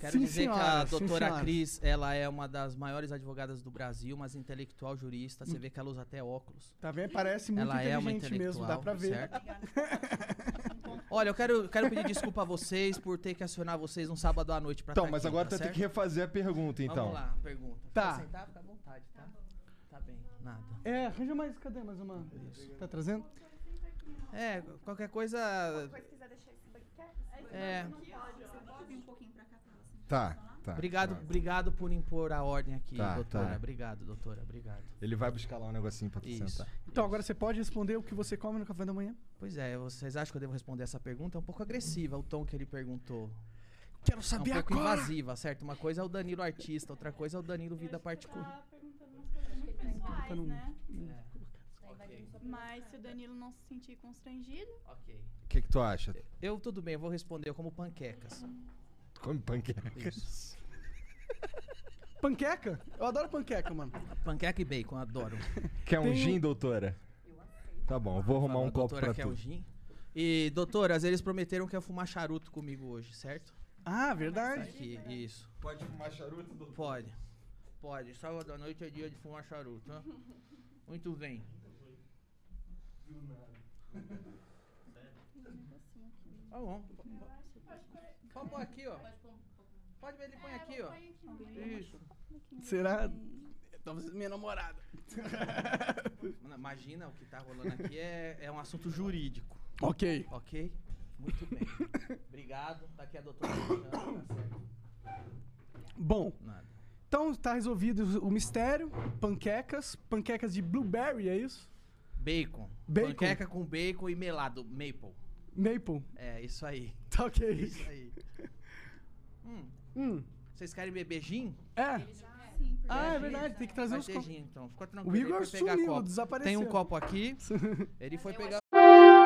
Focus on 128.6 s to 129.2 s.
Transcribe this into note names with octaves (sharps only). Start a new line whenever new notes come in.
F4 G4